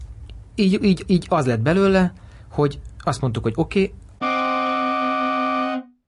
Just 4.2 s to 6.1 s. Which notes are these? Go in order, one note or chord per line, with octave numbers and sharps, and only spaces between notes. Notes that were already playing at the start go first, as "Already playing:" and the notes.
C4 D#5 F#5 D6